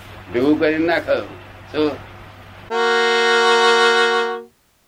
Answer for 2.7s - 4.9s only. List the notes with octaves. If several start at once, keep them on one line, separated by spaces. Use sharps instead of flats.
A#3 F#4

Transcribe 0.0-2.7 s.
ભેગું કરીને ના ખાવ. શું?